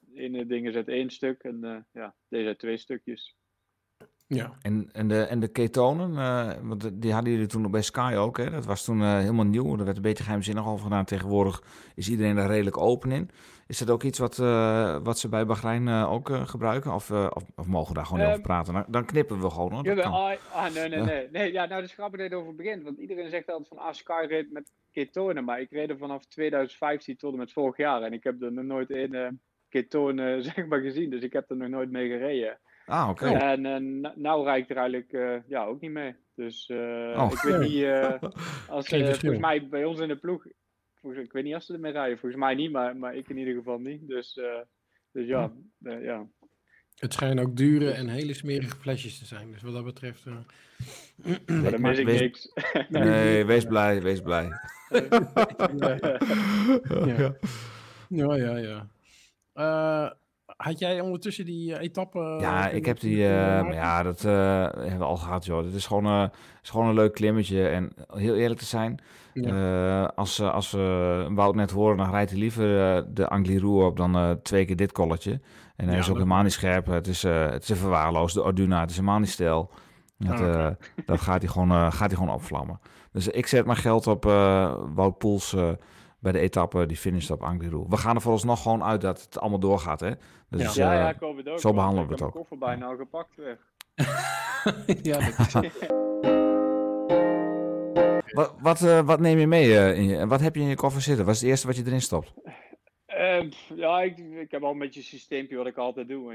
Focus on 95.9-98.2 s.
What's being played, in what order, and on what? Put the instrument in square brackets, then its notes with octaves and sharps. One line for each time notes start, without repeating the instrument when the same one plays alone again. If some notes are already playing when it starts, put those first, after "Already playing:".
Already playing: [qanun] G#3 C4 D#4
G#3 C4 D#4
F3 G#3 D#4 A#4
F3 G#3 D#4 A#4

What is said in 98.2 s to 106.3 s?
wat, wat, wat, neem je mee? in je, wat heb je in je koffer zitten? Wat is het eerste wat je erin stopt? Uh, ja, ik, ik heb al een beetje een systeempje wat ik altijd doe.